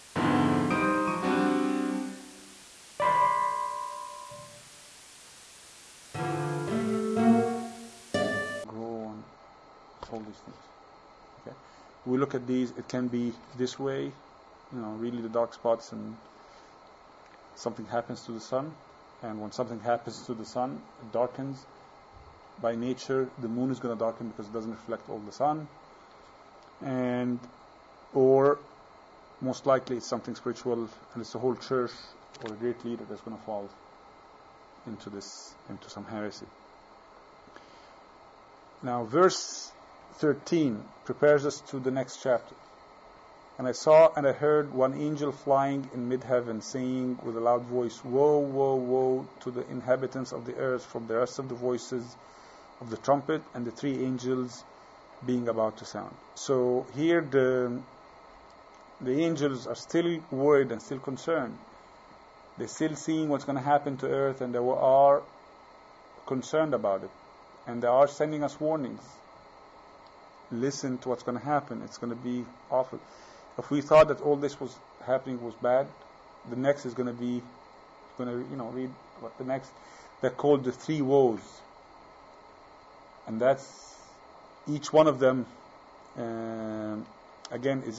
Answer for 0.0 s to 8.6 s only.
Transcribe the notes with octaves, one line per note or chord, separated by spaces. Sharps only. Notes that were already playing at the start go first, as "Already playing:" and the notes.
F2 G#2 D3 F3 B3 E4
G3 D#4 C5 D#6 D7
F3 C#6 D#7
G3 C4 D4 F#4
D5 B5 C6
D3 E3 F3
G3 A3
A#3 F#4
D5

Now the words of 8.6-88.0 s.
grow, and all these things. Okay, we look at these. It can be this way, you know, really the dark spots, and something happens to the sun, and when something happens to the sun, it darkens. By nature, the moon is going to darken because it doesn't reflect all the sun. And or most likely it's something spiritual and it's a whole church or a great leader that's going to fall into this into some heresy. Now verse 13 prepares us to the next chapter and I saw and I heard one angel flying in mid heaven saying with a loud voice woe woe woe to the inhabitants of the earth from the rest of the voices of the trumpet and the three angels being about to sound. So here the the angels are still worried and still concerned. They're still seeing what's going to happen to earth and they are concerned about it. And they are sending us warnings. Listen to what's going to happen. It's going to be awful. If we thought that all this was happening was bad, the next is going to be going to, you know, read what the next. They're called the three woes. And that's each one of them, uh, again, is